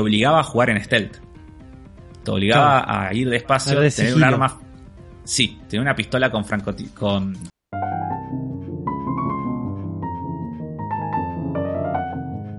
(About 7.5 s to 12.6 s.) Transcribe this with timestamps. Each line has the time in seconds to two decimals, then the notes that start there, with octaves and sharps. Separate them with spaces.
7.72 G2 F5
7.82 F#5
7.92 E3 G5
8.01 G#5
8.10 C2 A5
8.30 C3 D#3
8.50 F#2
8.68 D3 F3
8.87 C#2 B5
9.06 C3 E3 C6
9.18 C#6
9.25 C#2 C6
9.45 B2
9.64 G2
9.83 E3
10.02 F2 A#5
10.21 C#3 E3
10.41 D#2
10.60 D#3
10.79 G#2 A#5
10.91 A5
10.98 D#3 G#5
11.13 F2 A5
11.36 C#3 E3
11.55 F#2 D5
11.65 D#5
11.74 D3 F3 E5
11.84 F5
11.94 F2 F#5
12.12 C3 D#3 F#5
12.33 G#2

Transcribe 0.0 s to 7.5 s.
obligaba a jugar en stealth. Te obligaba a ir despacio, de tener un arma. Sí, tener una pistola con francoti- con